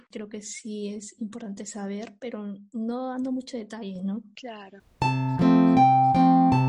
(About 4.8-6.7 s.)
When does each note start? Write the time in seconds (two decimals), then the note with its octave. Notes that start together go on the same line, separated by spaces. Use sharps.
5.02 C3 A5
5.39 F3 A3 C4
5.77 C3 G5
6.14 F3 A3 C4 G5
6.52 C3 A5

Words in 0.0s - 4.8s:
Creo que sí es importante saber, pero no dando mucho detalle, ¿no? Claro.